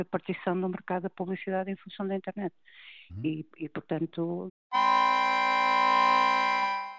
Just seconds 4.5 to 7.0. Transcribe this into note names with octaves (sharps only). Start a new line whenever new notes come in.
G5 B5 C6